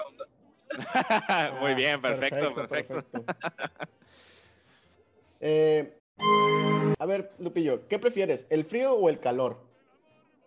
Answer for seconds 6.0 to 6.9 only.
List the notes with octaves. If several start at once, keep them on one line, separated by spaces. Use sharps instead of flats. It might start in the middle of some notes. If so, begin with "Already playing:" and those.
D#3 G#3 C4 C6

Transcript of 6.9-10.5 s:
a ver, Lupillo, ¿qué prefieres, el frío o el calor?